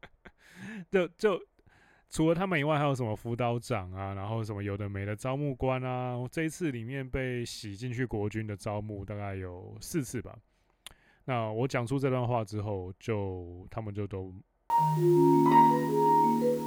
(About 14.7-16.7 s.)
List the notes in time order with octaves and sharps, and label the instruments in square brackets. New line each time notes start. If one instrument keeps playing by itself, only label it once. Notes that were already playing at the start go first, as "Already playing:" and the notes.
Already playing: [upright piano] A#5
[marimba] D#3
F4
C#4
A#3
[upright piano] B5
[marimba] A#3 [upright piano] A#5
[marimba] B4
G#4
D#4
A#3
B4